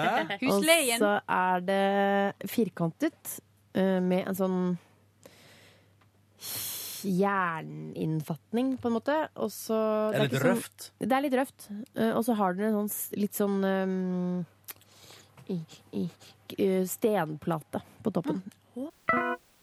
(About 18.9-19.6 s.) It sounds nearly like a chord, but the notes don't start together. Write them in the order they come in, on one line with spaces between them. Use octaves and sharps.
E5 B3 F4 B4